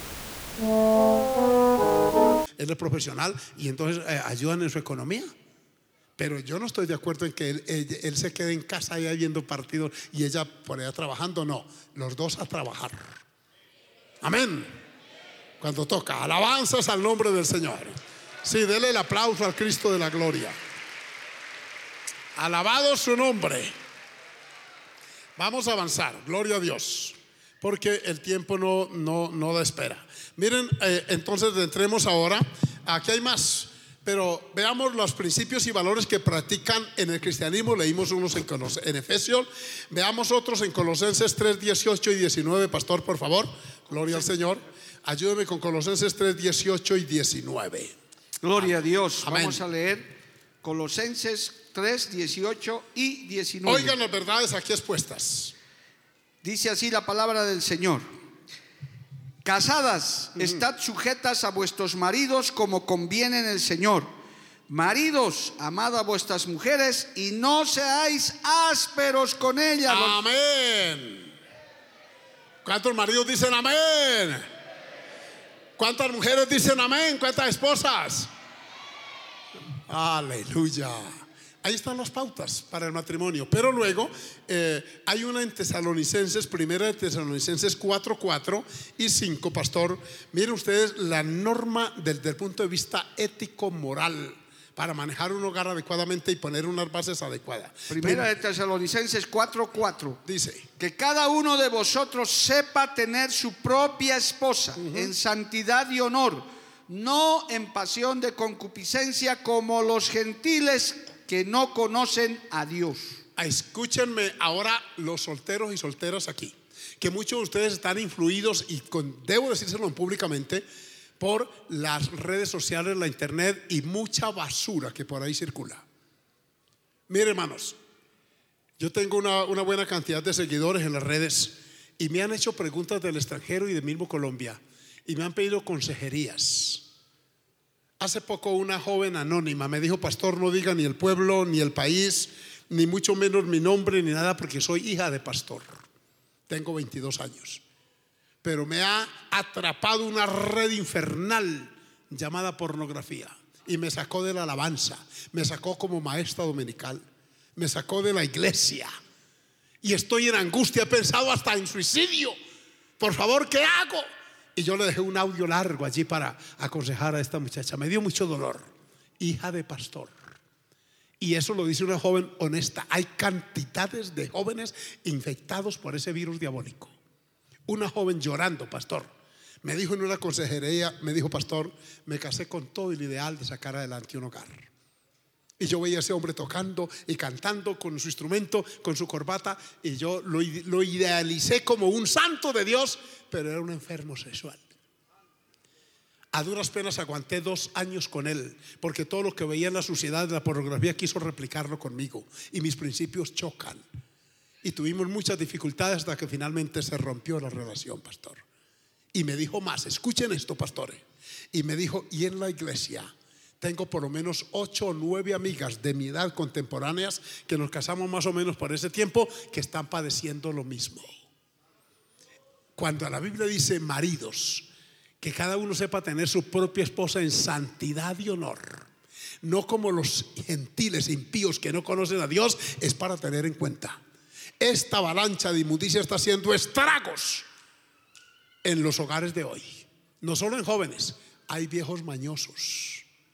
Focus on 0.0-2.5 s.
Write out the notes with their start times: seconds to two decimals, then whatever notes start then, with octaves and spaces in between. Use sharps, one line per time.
0.59 A3
0.96 C4
1.34 B3
1.78 G#2 D#3 G#4 B4
2.12 G#3 B3 D#4 A4